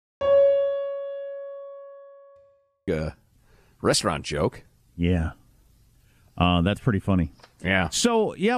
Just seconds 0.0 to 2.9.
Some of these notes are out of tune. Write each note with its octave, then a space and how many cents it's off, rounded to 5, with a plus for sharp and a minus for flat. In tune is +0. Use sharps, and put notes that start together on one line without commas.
C#5 +10